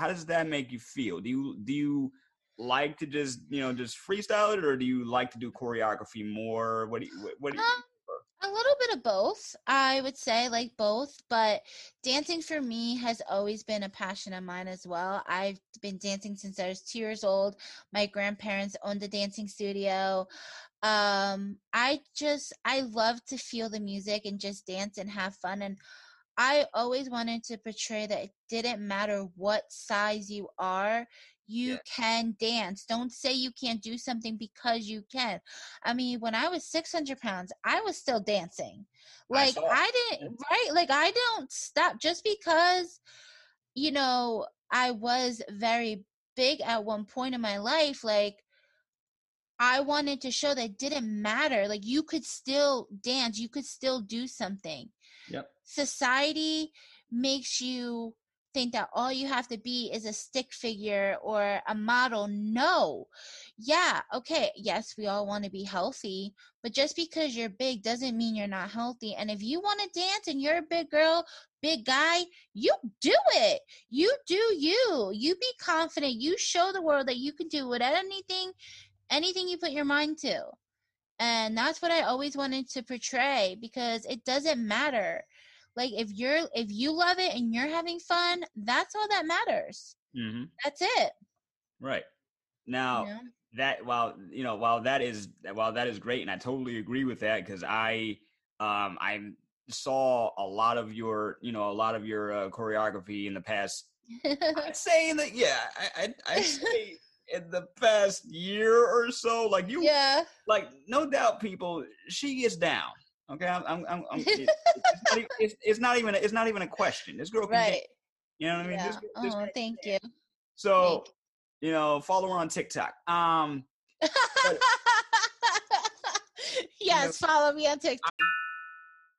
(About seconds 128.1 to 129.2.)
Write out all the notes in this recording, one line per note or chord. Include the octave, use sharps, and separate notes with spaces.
E6 F#6 A6 D#7 F7